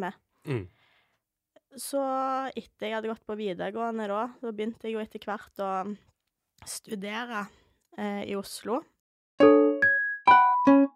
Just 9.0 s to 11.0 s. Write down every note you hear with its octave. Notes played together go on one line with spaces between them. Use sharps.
D4 A4 C#5
G#6
F#5 G5 B5
C#4